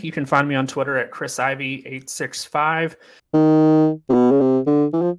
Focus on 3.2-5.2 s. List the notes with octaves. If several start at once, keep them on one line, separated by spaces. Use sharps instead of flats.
D#3
C3
B2
C#3
C3
D3
E3
F3